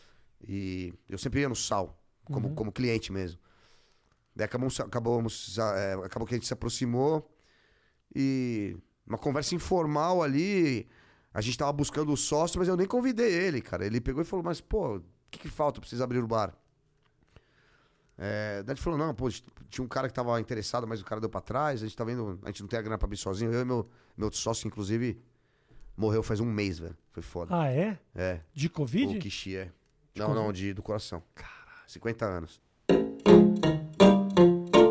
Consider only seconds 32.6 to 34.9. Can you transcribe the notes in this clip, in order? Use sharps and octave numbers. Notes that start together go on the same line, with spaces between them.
A1
G#2 F3 G#3
D#3
G3 A#3 D#4 G4
F3
A3 D4 F4 A#4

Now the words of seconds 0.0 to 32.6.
E eu sempre ia no sal, como, como cliente mesmo. Daí acabamos, acabamos, é, acabou que a gente se aproximou e uma conversa informal ali, a gente tava buscando o sócio, mas eu nem convidei ele, cara. Ele pegou e falou, mas pô, o que, que falta pra vocês abrir o bar? É, daí a gente falou, não, pô, tinha um cara que tava interessado, mas o cara deu pra trás, a gente tá vendo, a gente não tem a grana pra abrir sozinho. Eu e meu, meu sócio, inclusive, morreu faz um mês, velho. Foi foda. Ah, é? É, De Covid? o Kishi, é. Não, não, de, do coração. Caralho. 50 anos.